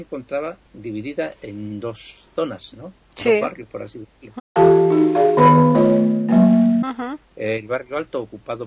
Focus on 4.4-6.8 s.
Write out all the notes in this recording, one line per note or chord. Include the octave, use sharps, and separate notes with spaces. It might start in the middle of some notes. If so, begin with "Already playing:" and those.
E3 F4 G4 A4 F5 A5
D#4 F#4
G#4 D5 F5
D#3 B3 B4 B5
A3 F4 C#5 D#5
F#3 G#3 A#3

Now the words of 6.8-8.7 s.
ujú. El barrio alto ocupado